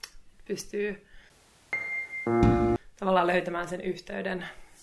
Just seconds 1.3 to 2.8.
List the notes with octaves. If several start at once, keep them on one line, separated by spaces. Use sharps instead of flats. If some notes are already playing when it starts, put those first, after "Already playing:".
C7
A#2
D4